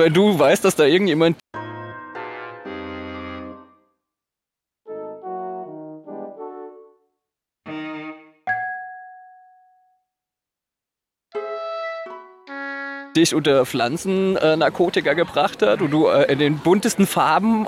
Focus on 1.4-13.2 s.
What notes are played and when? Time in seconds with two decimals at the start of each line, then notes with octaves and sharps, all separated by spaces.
1.54 E2 A2 D#4 F4 C5 G#6
2.15 A#2 F#4 G#4 B4 F5 A5
2.65 F2 G3 C4 D#4 G4 G#4
3.14 D6
4.87 G#1 A3 D#4 A4
5.24 F#3 A#3 E4 F#4
5.66 D#3
6.06 E3 G3 G#3 B3 D4
6.38 D4 F#4 A4
7.65 D#3
8.47 F#5 G#6
11.35 G#4 C5 E5
12.06 F#4 B5
12.49 C#4